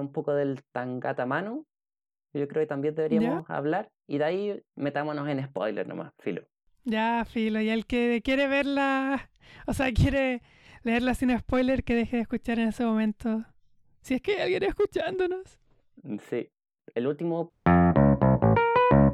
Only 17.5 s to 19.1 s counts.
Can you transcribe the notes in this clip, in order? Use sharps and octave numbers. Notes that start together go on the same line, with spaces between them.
F2
C#2
C2
A1
A#4
B4
C#2